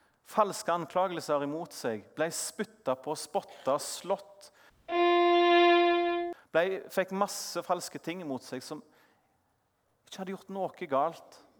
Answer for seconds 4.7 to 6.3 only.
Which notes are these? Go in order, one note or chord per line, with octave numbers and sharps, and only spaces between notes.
F4